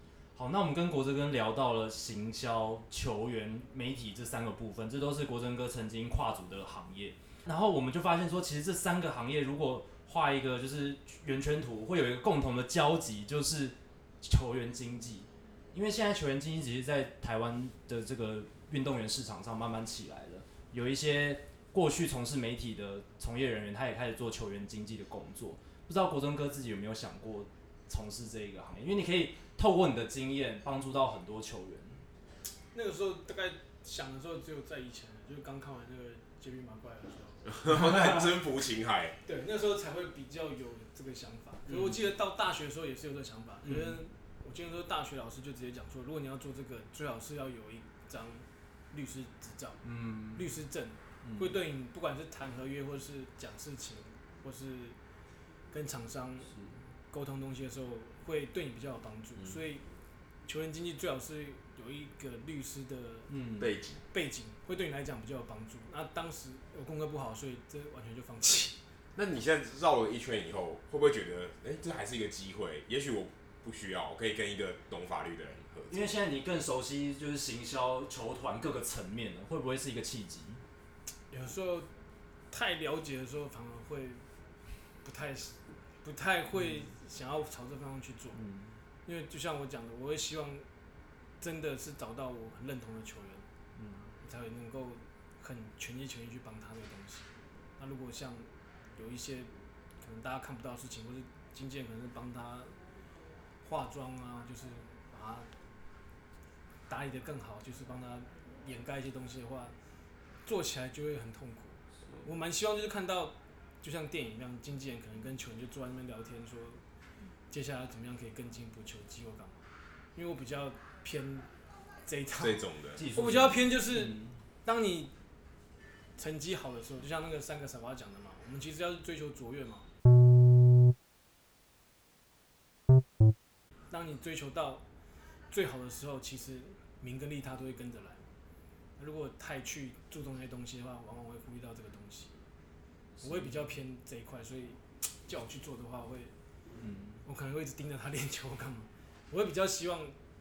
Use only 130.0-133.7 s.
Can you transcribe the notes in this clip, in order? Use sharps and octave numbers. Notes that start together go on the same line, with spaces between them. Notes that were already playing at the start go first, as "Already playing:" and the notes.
B2
C3
A2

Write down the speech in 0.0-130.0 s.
好，那我们跟国珍哥聊到了行销、球员、媒体这三个部分，这都是国珍哥曾经跨足的行业。然后我们就发现说，其实这三个行业如果画一个就是圆圈图，会有一个共同的交集，就是球员经济。因为现在球员经济只是，在台湾的这个运动员市场上慢慢起来了，有一些过去从事媒体的从业人员，他也开始做球员经济的工作。不知道国珍哥自己有没有想过从事这一个行业？因为你可以透过你的经验帮助到很多球员。那个时候大概想的时候，只有在以前，就是刚看完那个杰比马怪的时候， 征服情海。对，那时候才会比较有这个想法。可是我记得到大学的时候也是有这个想法，因为我记得说大学老师就直接讲说，如果你要做这个，最好是要有一张律师执照，嗯，律师证，会对你不管是谈合约或者是讲事情，或是跟厂商沟通东西的时候，会对你比较有帮助。所以。球员经纪最好是有一个律师的背景，背景会对你来讲比较有帮助。那当时我功课不好，所以这完全就放弃。那你现在绕了一圈以后，会不会觉得，哎、欸，这还是一个机会？也许我不需要，我可以跟一个懂法律的人合作。因为现在你更熟悉就是行销球团各个层面了，会不会是一个契机？有时候太了解的时候，反而会不太不太会想要朝这方向去做。嗯因为就像我讲的，我会希望真的是找到我很认同的球员，嗯，才会能够很全心全意去帮他这个东西。那如果像有一些可能大家看不到的事情，或是经纪人可能是帮他化妆啊，就是把他打理的更好，就是帮他掩盖一些东西的话，做起来就会很痛苦。我蛮希望就是看到，就像电影一样，经纪人可能跟球员就坐在那边聊天说。接下来怎么样可以更进一步求机或干嘛？因为我比较偏这一套，这种的，我比较偏就是，当你成绩好的时候，就像那个三个傻瓜讲的嘛，我们其实要追求卓越嘛。